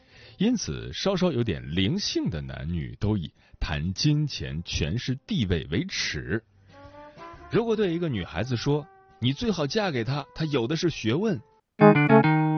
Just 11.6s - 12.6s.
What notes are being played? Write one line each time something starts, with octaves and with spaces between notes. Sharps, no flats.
D#3 G#3 D#4
D3 D4
C#3 A3 C#4
D#3 D#4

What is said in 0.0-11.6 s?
因此，稍稍有点灵性的男女，都以谈金钱、权势、地位为耻。如果对一个女孩子说：“你最好嫁给他，他有的是学问。”